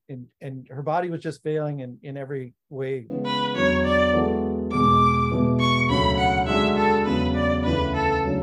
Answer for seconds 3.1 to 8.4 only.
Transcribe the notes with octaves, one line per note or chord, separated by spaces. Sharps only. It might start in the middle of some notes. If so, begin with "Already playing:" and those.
Already playing: C#3 E3 G#3 B3
B4
E2 D3 F#3 C#5
D5
E3 G#3 B3 F#4 A4
E2 B2 G#3 D6
B2 G#3 B3 E4
C#6
D2 C#3 F#3 B5
F#5
D3 G#3 D4 F#4 E5
A4
E2 C#3 F#3 B4
D5
D2 C#3 E3 B3 B4
A4
C#3 F#3 A3 D4